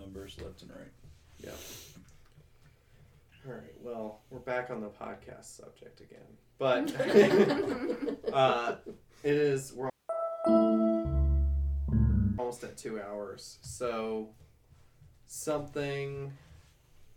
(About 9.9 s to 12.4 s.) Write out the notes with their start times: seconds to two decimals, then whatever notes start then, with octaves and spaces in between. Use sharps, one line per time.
10.09 E5
10.44 A3 E4 E5
11.05 C#2
11.88 C#2 A2
12.10 G2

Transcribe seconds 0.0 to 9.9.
numbers left and right. Yeah. All right. Well, we're back on the podcast subject again, but uh, it is. We're